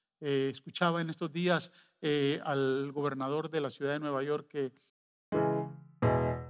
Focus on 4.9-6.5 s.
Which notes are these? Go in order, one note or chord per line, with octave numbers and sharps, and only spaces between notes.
C#3 E3 G#3
E2 B2 G#3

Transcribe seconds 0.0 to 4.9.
eh, escuchaba en estos días eh, al gobernador de la ciudad de Nueva York que